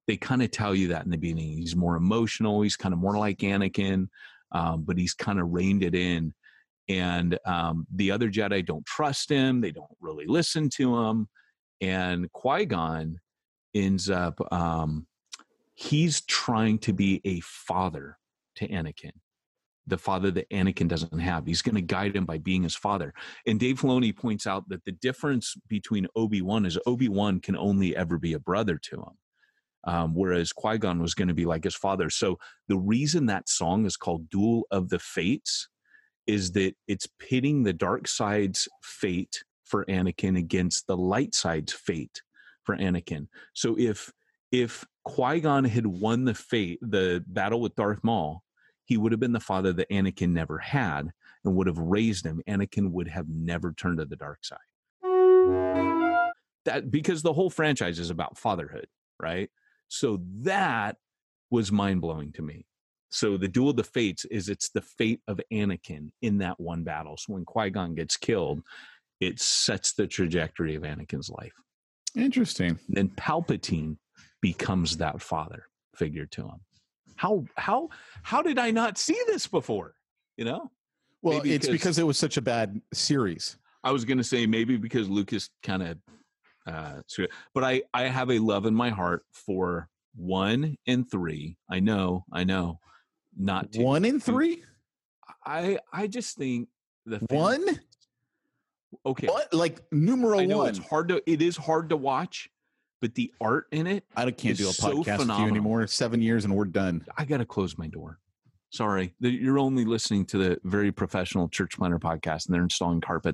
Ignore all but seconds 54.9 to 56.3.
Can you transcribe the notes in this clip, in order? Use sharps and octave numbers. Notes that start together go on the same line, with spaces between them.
F#4
F#2
E4
F5